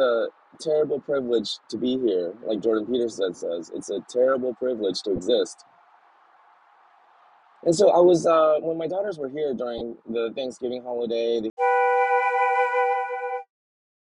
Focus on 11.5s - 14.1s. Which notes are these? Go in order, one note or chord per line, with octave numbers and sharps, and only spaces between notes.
B4 G5